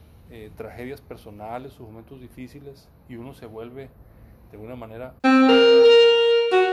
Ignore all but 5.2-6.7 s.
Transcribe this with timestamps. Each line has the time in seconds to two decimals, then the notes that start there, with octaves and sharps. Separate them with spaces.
5.24 C4
5.49 A#4
5.84 A#4
6.52 F#4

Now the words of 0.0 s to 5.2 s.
eh, tragedias personales, sus momentos difíciles, y uno se vuelve de alguna manera